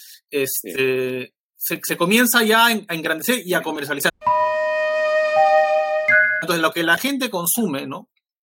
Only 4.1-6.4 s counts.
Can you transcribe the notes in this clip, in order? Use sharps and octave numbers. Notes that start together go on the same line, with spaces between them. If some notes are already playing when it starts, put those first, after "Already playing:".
D#5 B5
G5
F#6 G#6 C7